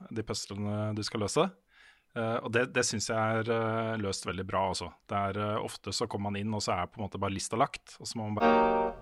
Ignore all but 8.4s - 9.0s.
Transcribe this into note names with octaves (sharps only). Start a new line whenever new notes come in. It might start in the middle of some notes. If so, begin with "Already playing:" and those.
Already playing: F#3 A#3 D#4 G4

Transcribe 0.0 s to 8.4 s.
de puzzlene du skal løse. Eh, og det, det syns jeg er løst veldig bra også. Det er Ofte så kommer man inn, og så er på en måte bare lista lagt. Og så må man